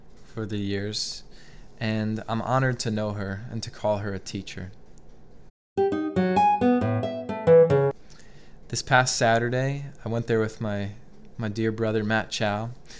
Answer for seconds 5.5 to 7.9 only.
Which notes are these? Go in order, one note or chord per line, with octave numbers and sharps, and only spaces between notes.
G4
D#4
F#3
G#5
B3
A2
E5
A3
E3
C#3